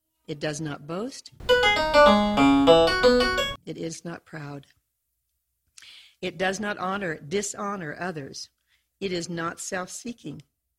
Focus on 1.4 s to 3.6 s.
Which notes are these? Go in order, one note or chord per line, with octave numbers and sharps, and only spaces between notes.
B4
G#4
D#4
D4
G#3
C#3
E3
F#4
B3
F#4
C#5